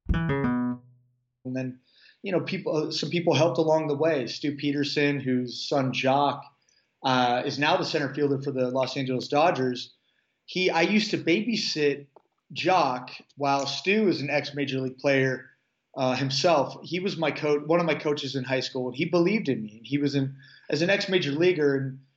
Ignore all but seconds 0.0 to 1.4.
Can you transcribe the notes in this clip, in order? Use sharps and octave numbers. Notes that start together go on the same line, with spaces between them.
F#3
E3
C#3
B2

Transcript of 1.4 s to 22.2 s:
And then, you know, people some people helped along the way. Stu Pederson, whose son Joc uh, is now the center fielder for the Los Angeles Dodgers. He I used to babysit Joc, while Stu is an ex major league player uh, himself, he was my coach, one of my coaches in high school, and he believed in me. And he was in as an ex major leaguer and,